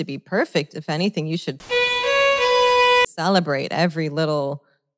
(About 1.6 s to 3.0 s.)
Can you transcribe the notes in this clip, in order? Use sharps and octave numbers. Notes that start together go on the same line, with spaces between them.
B4
C#5
B4